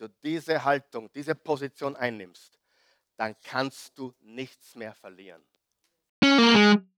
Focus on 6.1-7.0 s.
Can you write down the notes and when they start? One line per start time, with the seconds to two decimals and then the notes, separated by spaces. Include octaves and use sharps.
6.23 C#4
6.38 A#3
6.54 G#3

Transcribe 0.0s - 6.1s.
du diese Haltung, diese Position einnimmst, dann kannst du nichts mehr verlieren.